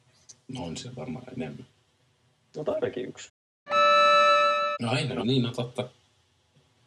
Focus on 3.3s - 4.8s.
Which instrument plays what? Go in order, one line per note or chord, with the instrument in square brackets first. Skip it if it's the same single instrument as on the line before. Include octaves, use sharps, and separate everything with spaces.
[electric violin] D5 E6